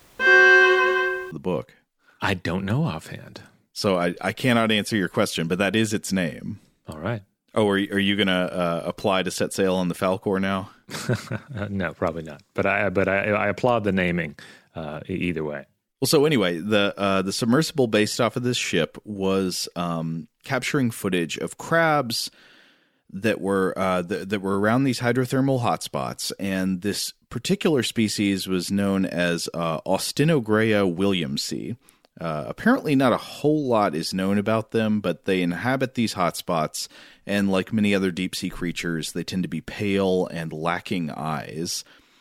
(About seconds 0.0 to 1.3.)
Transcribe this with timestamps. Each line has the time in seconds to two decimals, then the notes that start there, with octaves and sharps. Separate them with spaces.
0.22 F#4 C5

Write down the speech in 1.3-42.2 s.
the book? I don't know offhand. So I, I cannot answer your question, but that is its name. All right. Oh, are, are you going to uh, apply to set sail on the Falkor now? no, probably not. But I but I, I applaud the naming uh, either way. Well, so anyway, the uh, the submersible based off of this ship was um, capturing footage of crabs that were uh, th- that were around these hydrothermal hotspots, and this particular species was known as uh, williamsi, Uh, apparently, not a whole lot is known about them, but they inhabit these hotspots, and like many other deep sea creatures, they tend to be pale and lacking eyes.